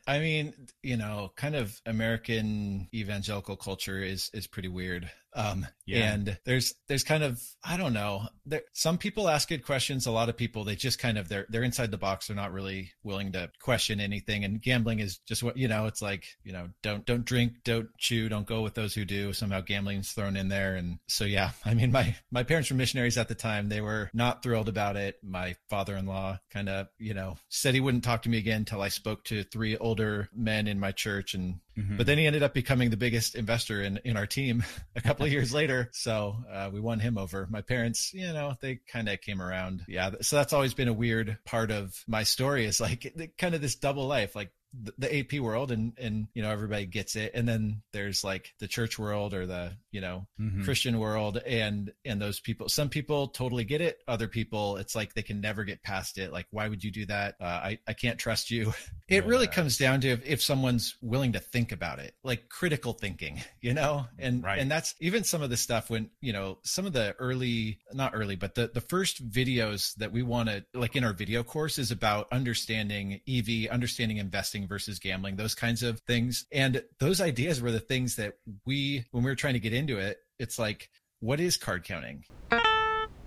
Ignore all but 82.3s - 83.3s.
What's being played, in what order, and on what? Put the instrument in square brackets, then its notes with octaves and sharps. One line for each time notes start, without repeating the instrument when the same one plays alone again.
[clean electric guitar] A#3
A#4
A4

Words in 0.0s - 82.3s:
I mean, you know, kind of American evangelical culture is is pretty weird. Um, Yeah. and there's there's kind of I don't know. There some people ask good questions. A lot of people they just kind of they're they're inside the box. They're not really willing to question anything. And gambling is just what you know. It's like you know, don't don't drink, don't chew, don't go with those who do. Somehow gambling's thrown in there. And so yeah, I mean, my my parents were missionaries at the time. They were not thrilled about it. My father-in-law kind of you know said he wouldn't talk to me again until I spoke to three older men in my church and but then he ended up becoming the biggest investor in, in our team a couple of years later. So uh, we won him over. My parents, you know, they kind of came around. Yeah. So that's always been a weird part of my story is like kind of this double life. Like the, AP world and and you know everybody gets it. And then there's like the church world or the you know Mhm. Christian world and and those people some people totally get it other people it's like they can never get past it. Like why would you do that? Uh, I I can't trust you. It really comes down to if, if someone's willing to think about it like critical thinking you know? And Right. and that's even some of the stuff when you know some of the early not early but the the first videos that we want to like in our video course is about understanding EV understanding investing versus gambling those kinds of things. And those ideas were the things that we when we were trying to get into it it's like what is card counting?